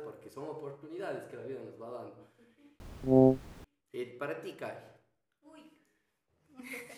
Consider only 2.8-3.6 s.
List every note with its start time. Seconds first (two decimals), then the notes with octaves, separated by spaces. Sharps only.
3.06 C3